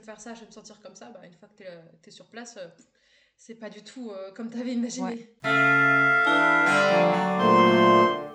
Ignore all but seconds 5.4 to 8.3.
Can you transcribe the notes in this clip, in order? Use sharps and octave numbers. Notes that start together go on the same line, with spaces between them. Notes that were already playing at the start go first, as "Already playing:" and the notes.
C#3 A3 E5 F5
E3 D4 E4
D3 G3 C4
F3 A3 A#3 D4
F#3 D5
A#2 A3 A#3 C5 C6